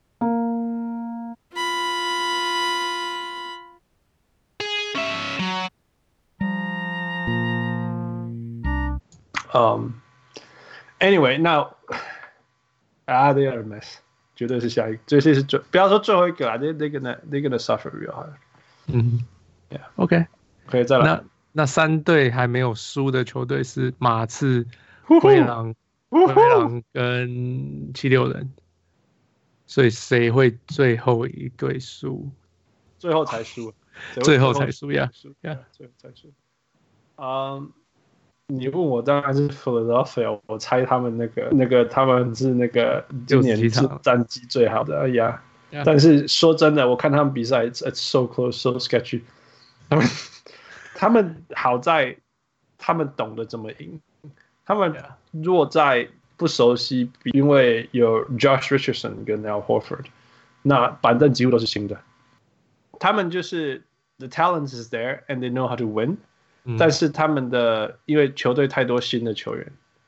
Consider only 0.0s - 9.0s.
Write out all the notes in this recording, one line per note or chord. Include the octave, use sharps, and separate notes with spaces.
A#3
F4 B5
G#4
C#4 E5
F#3
F3 G3 A#5
A#2
C2 D4 A#5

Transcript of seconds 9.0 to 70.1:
Um。Anyway，now 啊，they are a mess。绝对是下一个，这些是最不要说最后一个啦，那那个呢，那个的 suffer real hard。嗯，Yeah，OK，可以再来。那那三队还没有输的球队是马刺、灰狼、灰狼跟七六人。所以谁会最后一队输？最后才输，最后才输呀，输呀，最后才输。嗯。你问我当然是 Philadelphia，我猜他们那个那个他们是那个今年是 战绩最好的，哎呀，yeah. 但是说真的，我看他们比赛，it's it's so close, so sketchy。他们他们好在他们懂得怎么赢，他们 若在不熟悉，因为有 Josh Richardson 跟 Al Horford，那板凳几乎都是新的。他们就是 the talent is there and they know how to win。但是他们的因为球队太多新的球员，